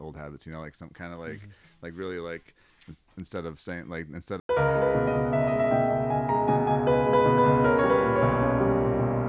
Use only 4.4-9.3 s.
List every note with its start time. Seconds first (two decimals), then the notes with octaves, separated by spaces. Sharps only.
4.49 B4
4.56 C#2 A#4
4.75 G#3
4.81 B4
4.95 B2
5.07 D#5
5.14 C#2
5.33 C#2 E5
5.47 G#3 D#5
5.59 E5
5.71 B2 G5
5.90 C#2
6.10 C#2 G#5
6.29 G#3 A#5
6.48 B2 G#5
6.67 C#2 G#5
6.87 C#2 B4
7.06 G#3
7.13 B4
7.26 B2
7.38 B4
7.45 C#2
7.64 C#4 A#4
7.79 G3 C#5
7.89 B4
8.02 A#2
8.16 C#5
8.22 B1
8.41 C#4
8.60 G3
8.79 A#2
8.99 B1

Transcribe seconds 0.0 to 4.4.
old habits you know like some kind of like mm-hmm. like really like instead of saying like instead